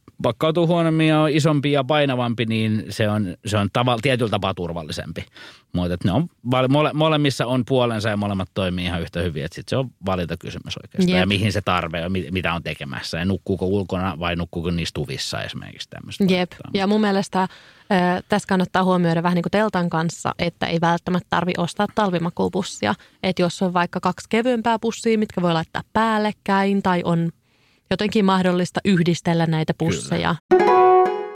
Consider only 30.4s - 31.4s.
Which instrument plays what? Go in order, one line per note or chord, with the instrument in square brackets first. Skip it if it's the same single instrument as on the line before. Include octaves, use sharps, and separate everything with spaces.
[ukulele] F#4
G#4
[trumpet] F#4 [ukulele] B4
[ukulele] G#4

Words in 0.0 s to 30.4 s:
pakkautuu huonommin ja on isompi ja painavampi, niin se on, se on tava, tietyllä tapaa turvallisempi. Mutta ne on, mole, molemmissa on puolensa ja molemmat toimii ihan yhtä hyvin. Että sit se on valintakysymys oikeastaan. Jep. Ja mihin se tarve on, mitä on tekemässä. Ja nukkuuko ulkona vai nukkuuko niissä tuvissa esimerkiksi tämmöistä. Jep. Ja mun mielestä äh, tässä kannattaa huomioida vähän niin kuin teltan kanssa, että ei välttämättä tarvi ostaa talvimakuupussia. Että jos on vaikka kaksi kevyempää pussia, mitkä voi laittaa päällekkäin tai on jotenkin mahdollista yhdistellä näitä pusseja.